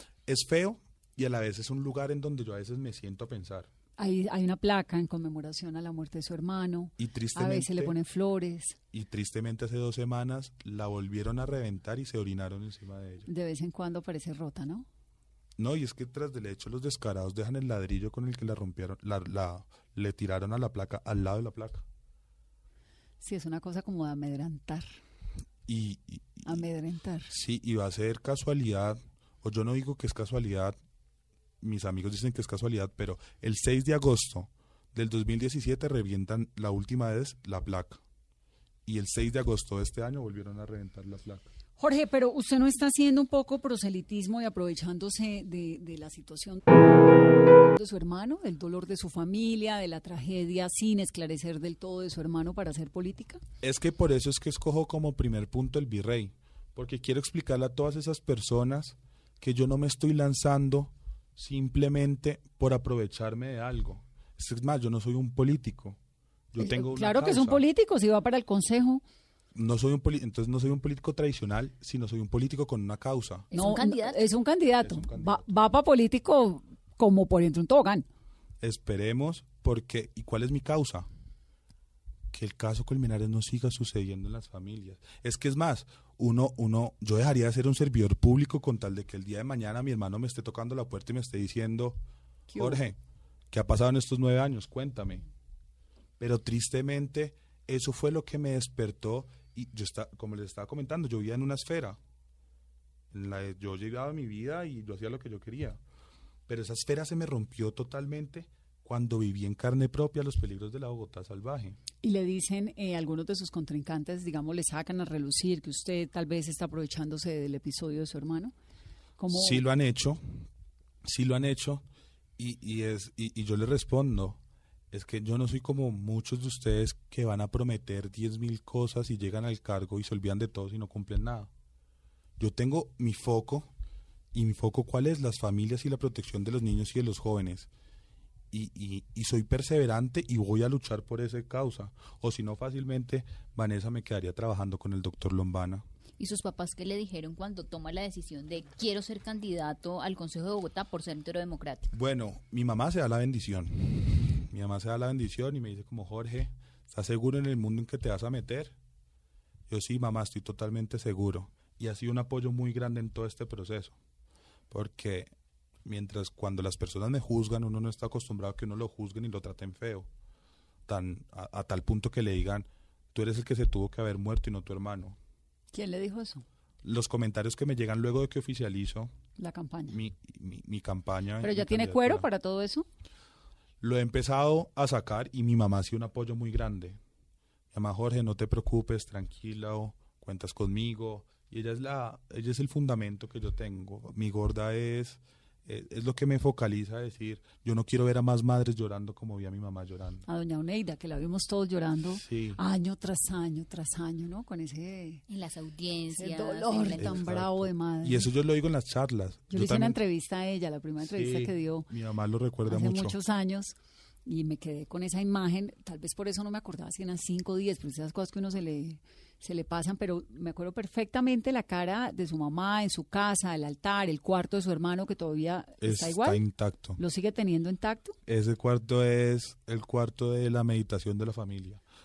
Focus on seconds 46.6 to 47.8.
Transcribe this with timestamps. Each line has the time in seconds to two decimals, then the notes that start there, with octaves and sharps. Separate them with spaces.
46.67 C3 E3 G#3 B3 A#4
47.07 A#4
47.47 B4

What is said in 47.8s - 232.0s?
de su hermano, del dolor de su familia, de la tragedia, sin esclarecer del todo de su hermano para hacer política. Es que por eso es que escojo como primer punto el virrey, porque quiero explicarle a todas esas personas que yo no me estoy lanzando simplemente por aprovecharme de algo. Es más, yo no soy un político. Yo Eh, tengo una claro que es un político, si va para el consejo. No soy un entonces no soy un político tradicional, sino soy un político con una causa. ¿Es un candidato? es un candidato. Es un Va, candidato. va para político como por entre un tobogán. Esperemos porque ¿y cuál es mi causa? Que el caso Colmenares no siga sucediendo en las familias. Es que es más, uno uno yo dejaría de ser un servidor público con tal de que el día de mañana mi hermano me esté tocando la puerta y me esté diciendo. Jorge, ¿qué ha pasado en estos nueve años? Cuéntame. Pero tristemente eso fue lo que me despertó y yo está, como les estaba comentando, yo vivía en una esfera. En la, yo llegaba a mi vida y yo hacía lo que yo quería. Pero esa esfera se me rompió totalmente cuando viví en carne propia los peligros de la Bogotá salvaje. Y le dicen eh, algunos de sus contrincantes, digamos, le sacan a relucir que usted tal vez está aprovechándose del episodio de su hermano. Como, Sí lo han hecho, sí lo han hecho, y, y es, y, y yo les respondo, es que yo no soy como muchos de ustedes que van a prometer diez mil cosas y llegan al cargo y se olvidan de todo y no cumplen nada. Yo tengo mi foco, y mi foco cuál es, las familias y la protección de los niños y de los jóvenes. Y, y, y soy perseverante y voy a luchar por esa causa. O si no, fácilmente Vanessa me quedaría trabajando con el doctor Lombana. ¿Y sus papás qué le dijeron cuando toma la decisión de quiero ser candidato al Consejo de Bogotá por Centro Democrático? Bueno, mi mamá se da la bendición. Mi mamá se da la bendición y me dice como Jorge, ¿estás seguro en el mundo en que te vas a meter? Yo sí, mamá, estoy totalmente seguro. Y ha sido un apoyo muy grande en todo este proceso. Porque mientras cuando las personas me juzgan, uno no está acostumbrado a que uno lo juzguen y lo traten feo. Tan, a, a tal punto que le digan, tú eres el que se tuvo que haber muerto y no tu hermano. ¿Quién le dijo eso? Los comentarios que me llegan luego de que oficializo La campaña. mi, mi, mi campaña. ¿Pero ya tiene cuero para todo eso? Lo he empezado a sacar y mi mamá ha sido un apoyo muy grande. Mi mamá Jorge, no te preocupes, tranquila, o cuentas conmigo. Y ella es la, ella es el fundamento que yo tengo. Mi gorda es, es, es lo que me focaliza a decir, yo no quiero ver a más madres llorando como vi a mi mamá llorando. A doña Oneida, que la vimos todos llorando Sí. año tras año, tras año, ¿no? Con ese, En las ese audiencias. dolor en la- tan Exacto. bravo de madre. Y eso yo lo digo en las charlas. Yo le hice una entrevista a ella, la primera entrevista Sí, que dio Mi mamá lo recuerda hace mucho. muchos años y me quedé con esa imagen, tal vez por eso no me acordaba si eran 5 o 10, pero esas cosas que uno se le, se le pasan, pero me acuerdo perfectamente la cara de su mamá en su casa, el altar, el cuarto de su hermano que todavía está igual. intacto. ¿Lo sigue teniendo intacto? Ese cuarto es el cuarto de la meditación de la familia.